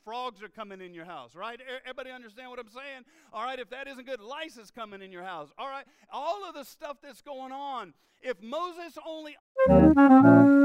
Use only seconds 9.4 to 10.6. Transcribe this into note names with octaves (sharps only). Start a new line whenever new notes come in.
C5
D#2 D#3 F#3 C4 C#5
D#4
C#4
C4
A#2 F3 A3 C#4